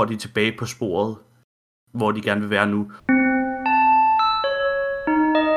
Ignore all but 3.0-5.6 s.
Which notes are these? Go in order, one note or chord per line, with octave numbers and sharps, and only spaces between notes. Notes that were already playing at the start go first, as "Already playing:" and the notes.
C4
A5
E6
C#5
D#4
D#5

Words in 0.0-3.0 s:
de er tilbage på sporet, hvor de gerne vil være nu.